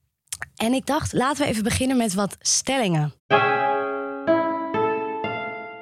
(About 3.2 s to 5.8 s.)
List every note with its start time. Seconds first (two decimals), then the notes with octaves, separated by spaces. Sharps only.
3.30 C#4 G#4 E5 G5
4.27 E4
4.74 A4
5.24 F5